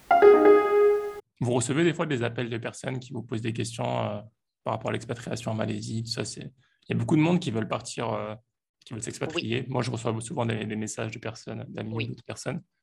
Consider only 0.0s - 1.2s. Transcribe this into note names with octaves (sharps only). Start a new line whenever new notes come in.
F5
G#4
D#4
G#4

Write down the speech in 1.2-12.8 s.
vous recevez des fois des appels de personnes qui vous posent des questions par rapport à l'expatriation en Malaisie, tout ça. Il y a beaucoup de monde qui veulent partir qui veulent s'expatrier. Moi, je reçois souvent des, messages de personnes, d'amis ou d'autres personnes